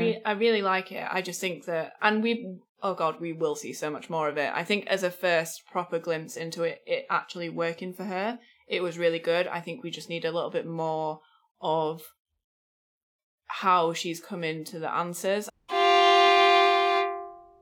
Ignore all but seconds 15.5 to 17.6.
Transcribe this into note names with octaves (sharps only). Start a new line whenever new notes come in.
F4 G4